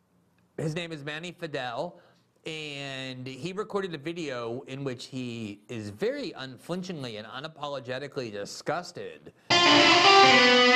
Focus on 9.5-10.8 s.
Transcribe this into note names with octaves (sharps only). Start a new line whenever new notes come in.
F4
D4
E4
F4
G4
C4
B3